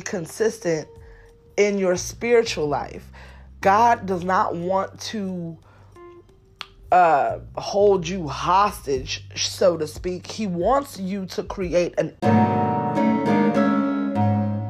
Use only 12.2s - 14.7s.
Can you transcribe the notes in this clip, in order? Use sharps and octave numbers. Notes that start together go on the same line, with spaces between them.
G#2 B2 D3 D#3 F#3 A3
A3 C#4 D#4
D#3 G#3 A#3 D4
G#3 C#4 E5
G#2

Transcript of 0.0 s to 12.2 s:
consistent in your spiritual life. God does not want to uh, hold you hostage, so to speak. He wants you to create an